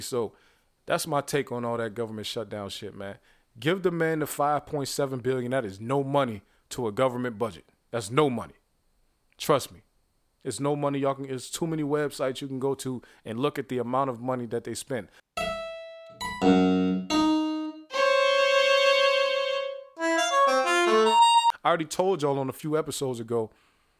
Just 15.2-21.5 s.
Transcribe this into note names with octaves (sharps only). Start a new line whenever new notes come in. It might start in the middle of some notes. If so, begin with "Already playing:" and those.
E5
B5
F#2
D#4
C5 C#5
E4
F5
C#5
C4
F4
A3
A#5
A#5
A#5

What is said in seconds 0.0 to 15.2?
So that's my take on all that government shutdown shit, man. Give the man the 5.7 billion. That is no money to a government budget. That's no money. Trust me. It's no money y'all can it's too many websites you can go to and look at the amount of money that they spend.